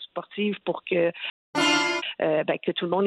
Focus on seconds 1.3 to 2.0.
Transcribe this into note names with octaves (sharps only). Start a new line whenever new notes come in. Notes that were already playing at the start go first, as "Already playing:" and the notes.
D4 E4 F4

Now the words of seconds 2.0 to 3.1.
euh, ben, que tout le monde